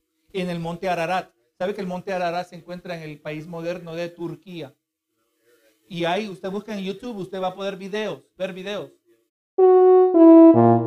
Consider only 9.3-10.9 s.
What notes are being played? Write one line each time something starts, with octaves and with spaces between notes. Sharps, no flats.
F#4
E4
A#2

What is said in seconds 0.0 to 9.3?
en el monte Ararat. ¿Sabe que el monte Ararat se encuentra en el país moderno de Turquía? Y ahí usted busca en YouTube, usted va a poder videos, ver videos,